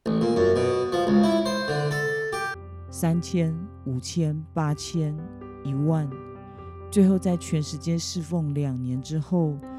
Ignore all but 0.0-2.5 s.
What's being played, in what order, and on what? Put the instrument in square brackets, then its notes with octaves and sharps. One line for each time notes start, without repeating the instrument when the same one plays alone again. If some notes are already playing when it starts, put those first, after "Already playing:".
[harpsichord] A1
A#2
F#2
B2
F3
C#2
E4
C5
D3
A4
G4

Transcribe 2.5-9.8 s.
三千、五千、八千、一万，最后在全时间侍奉两年之后，